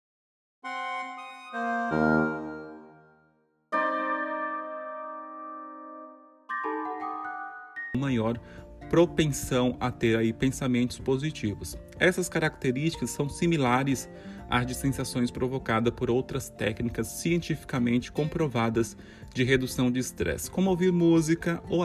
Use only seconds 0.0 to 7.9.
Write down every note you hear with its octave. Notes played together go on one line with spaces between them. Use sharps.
C4 F#5 C6
D#6
A#3 C5
D#2 A#4
C4 D#4 D5 D#5
C6 D6 G6 A6 A#6
D#4 G4 A4 G#5 A5 B5
F#5
F#5 G5 D6 D#6
F#6
A#6